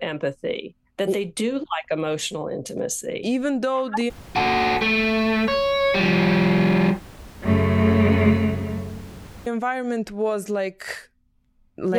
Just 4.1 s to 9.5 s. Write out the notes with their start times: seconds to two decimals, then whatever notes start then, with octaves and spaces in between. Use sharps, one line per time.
4.36 F#4 A4
4.82 A3
5.48 C#5
5.94 F3 G3
7.43 F#2 C#3 A3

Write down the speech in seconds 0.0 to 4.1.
empathy, that they do like emotional intimacy? Even though the